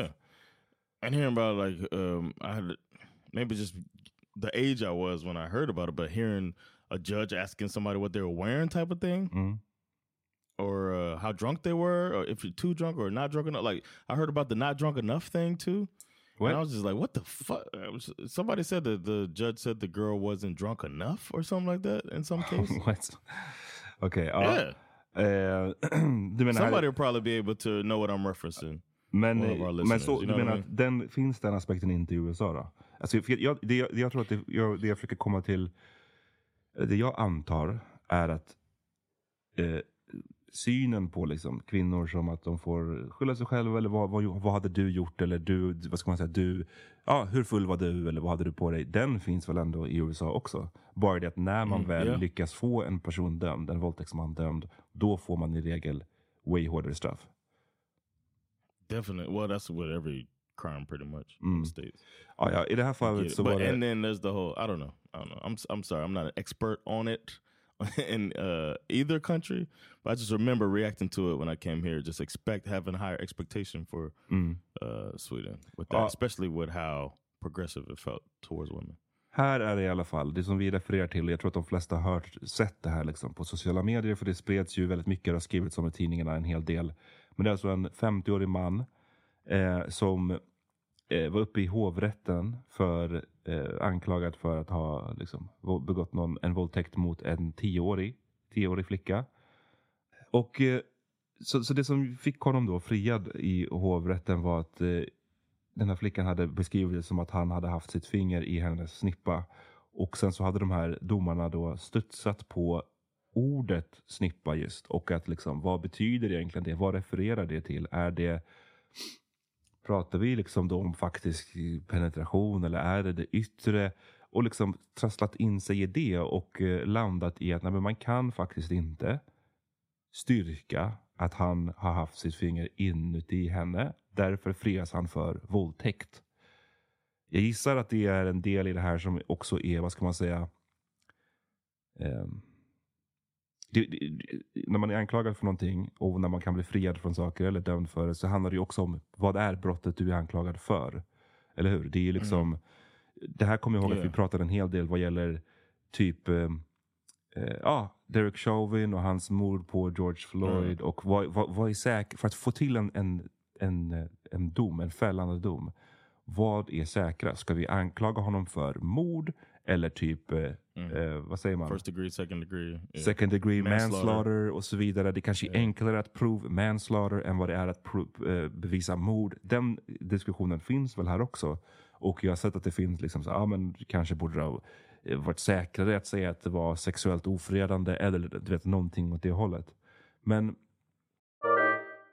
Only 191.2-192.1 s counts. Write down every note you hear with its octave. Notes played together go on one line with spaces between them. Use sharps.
A2 A#4 D5
D#4 G4